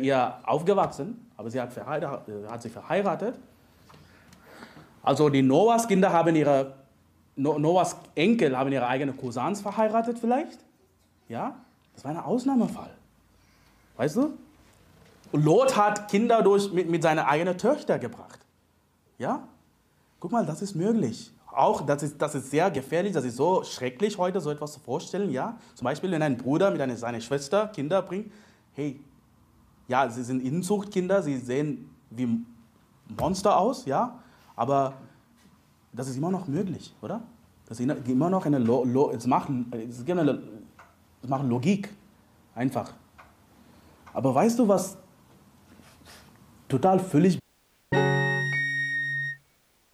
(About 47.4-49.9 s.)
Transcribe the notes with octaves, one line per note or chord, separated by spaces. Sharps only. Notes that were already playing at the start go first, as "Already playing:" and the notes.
C#3 F#3 F#4 G#4 A#6
C#7